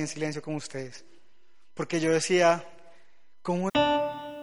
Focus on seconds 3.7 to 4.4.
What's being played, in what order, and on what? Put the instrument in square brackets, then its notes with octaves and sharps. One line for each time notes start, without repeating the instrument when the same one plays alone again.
[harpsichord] D4